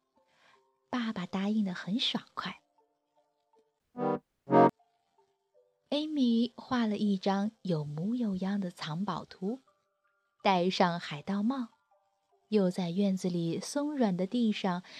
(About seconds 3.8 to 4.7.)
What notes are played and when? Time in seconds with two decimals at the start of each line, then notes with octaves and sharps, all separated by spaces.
3.97 D#3 G3 B3
4.49 C#3 F#3 A#3 D#4